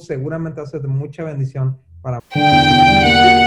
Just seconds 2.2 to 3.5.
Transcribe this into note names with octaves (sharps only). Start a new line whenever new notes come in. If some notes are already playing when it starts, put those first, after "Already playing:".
D3 G5
E2
E2
G3
A#3 F#5
F#4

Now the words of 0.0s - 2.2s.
seguramente va a ser de mucha bendición para